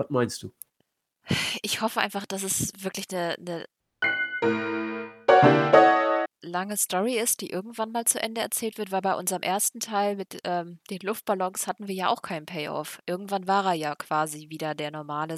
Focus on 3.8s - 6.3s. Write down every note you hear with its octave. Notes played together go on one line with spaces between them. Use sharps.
F#6 C7
A2 A#4
F#4 A#4 C#5 D5 F#5
D3 A#3 D4 E4 G4
E4 A4 C#5 D#5 F#5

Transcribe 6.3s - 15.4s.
lange Story ist, die irgendwann mal zu Ende erzählt wird, weil bei unserem ersten Teil mit ähm, den Luftballons hatten wir ja auch keinen Payoff. Irgendwann war er ja quasi wieder der normale.